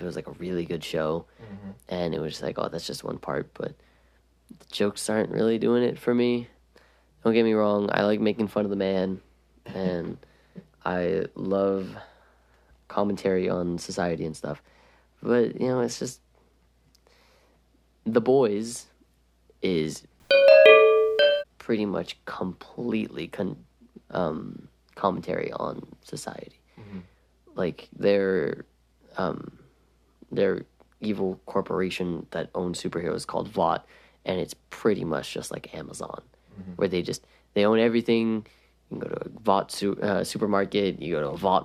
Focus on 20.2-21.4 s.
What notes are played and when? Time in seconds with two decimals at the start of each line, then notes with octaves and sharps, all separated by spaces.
20.31 C#5
20.48 D#5
20.66 A4
21.19 D5